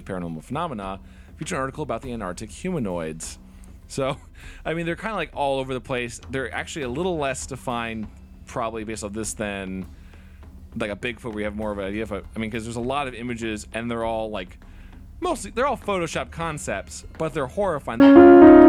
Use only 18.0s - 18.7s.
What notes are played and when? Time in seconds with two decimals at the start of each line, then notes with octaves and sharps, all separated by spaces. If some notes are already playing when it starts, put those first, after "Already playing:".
Already playing: C#4
18.16 F4
18.42 D#4